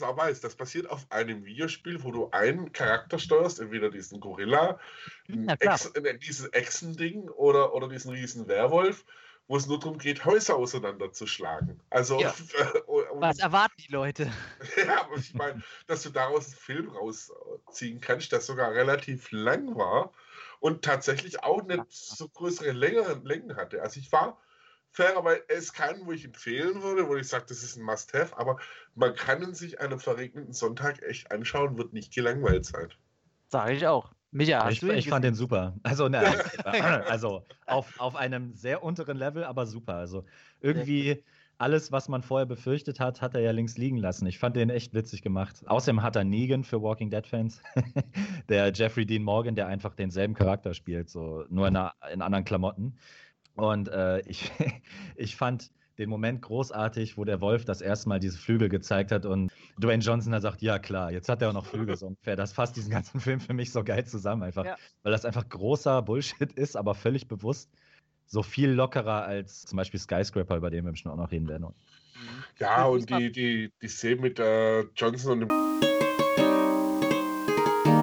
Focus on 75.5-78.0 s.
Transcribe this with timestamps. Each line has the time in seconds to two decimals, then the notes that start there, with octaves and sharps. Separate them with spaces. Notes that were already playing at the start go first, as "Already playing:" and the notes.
Already playing: C4 D#4 D#5
75.82 C#5
76.01 C5
76.19 C#5
76.37 G3 C4 D#4 C#5
77.02 C#5
77.11 C5
77.48 G#4
77.57 A#4
77.66 G#4
77.85 D#3 G3 A#3 A#4